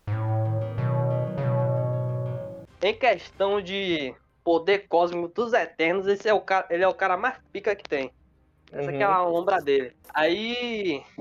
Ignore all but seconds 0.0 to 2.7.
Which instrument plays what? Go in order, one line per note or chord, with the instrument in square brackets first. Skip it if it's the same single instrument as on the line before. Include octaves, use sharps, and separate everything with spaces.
[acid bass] G#2
[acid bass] A2 [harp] C#4
[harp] C#4
D#3
E2
[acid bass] B2 [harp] F#3
[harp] D#3
E2
F#3
[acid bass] C#3
[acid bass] B2 [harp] F#3
[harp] G#2
C#4
C#4
G#2
A1